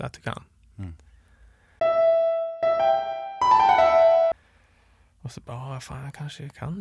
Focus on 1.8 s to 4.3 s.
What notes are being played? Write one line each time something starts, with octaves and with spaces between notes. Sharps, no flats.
E5
E5
G5
B5
A5
G5
F#5
E5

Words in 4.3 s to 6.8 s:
Och så bara, fan, jag kanske kan